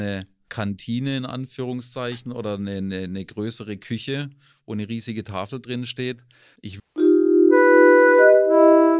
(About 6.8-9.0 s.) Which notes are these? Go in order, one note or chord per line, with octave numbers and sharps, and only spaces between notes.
D#4 F4 G4
B4
G4 D#5
E4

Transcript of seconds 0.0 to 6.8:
eine Kantine in Anführungszeichen oder eine, eine, eine, größere Küche, wo eine riesige Tafel drin steht. Ich